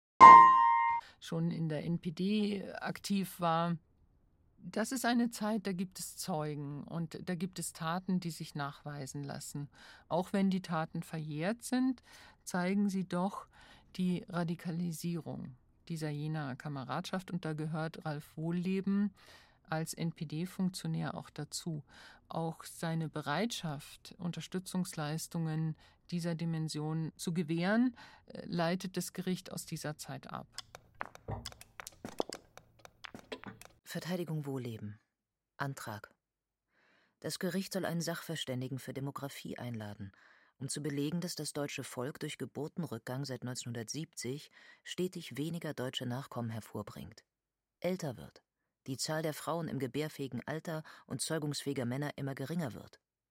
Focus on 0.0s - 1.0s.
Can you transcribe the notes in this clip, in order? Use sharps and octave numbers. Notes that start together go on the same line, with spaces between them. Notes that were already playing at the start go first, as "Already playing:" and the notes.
A#5 C6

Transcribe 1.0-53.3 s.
schon in der NPD aktiv war, das ist eine Zeit, da gibt es Zeugen und da gibt es Taten, die sich nachweisen lassen. Auch wenn die Taten verjährt sind, zeigen sie doch die Radikalisierung dieser jener Kameradschaft und da gehört Ralf Wohlleben als NPD-Funktionär auch dazu. Auch seine Bereitschaft, Unterstützungsleistungen dieser Dimension zu gewähren, äh, leitet das Gericht aus dieser Zeit ab. Verteidigung Wohlleben. Antrag. Das Gericht soll einen Sachverständigen für Demografie einladen, um zu belegen, dass das deutsche Volk durch Geburtenrückgang seit 1970 stetig weniger deutsche Nachkommen hervorbringt, älter wird, die Zahl der Frauen im gebärfähigen Alter und zeugungsfähiger Männer immer geringer wird,